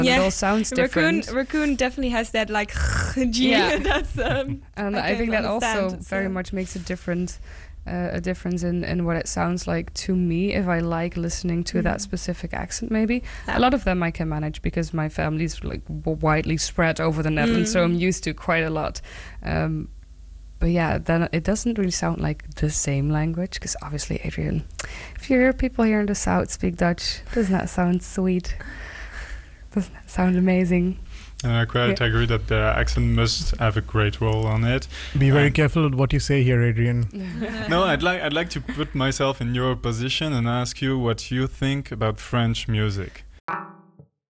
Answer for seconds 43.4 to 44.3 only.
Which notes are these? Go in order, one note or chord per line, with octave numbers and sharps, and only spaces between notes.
E3 F#3 G3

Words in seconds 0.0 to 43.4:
And Yeah. it all sounds Racoon, different. Racoon definitely has that like G. Yeah. That's um, and I I, think that also understand, very much makes a different uh, a difference in, in what it sounds like to me if I like listening to that Mhm. specific accent maybe Yeah. a lot of them I can manage because my family's like widely spread over the Netherlands so Mm. I'm used to quite a lot um, but yeah then it doesn't really sound like the same language because obviously Adrian if you hear people here in the south speak Dutch doesn't that sound sweet doesn't that sound amazing And I quite Yeah. agree that the accent must have a great role on it. Be very Um, careful with what you say here, Adrian. no, I'd like I'd like to put myself in your position and ask you what you think about French music.